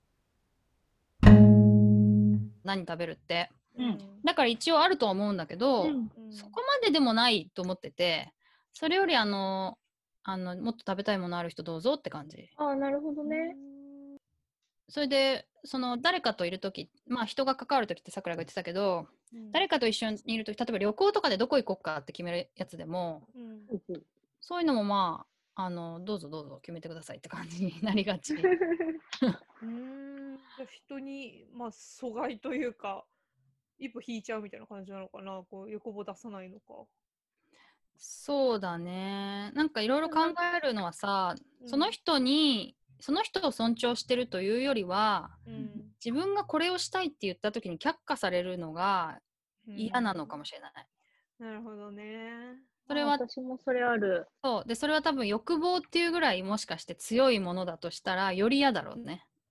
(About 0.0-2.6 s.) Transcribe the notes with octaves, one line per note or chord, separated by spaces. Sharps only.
A2 G#3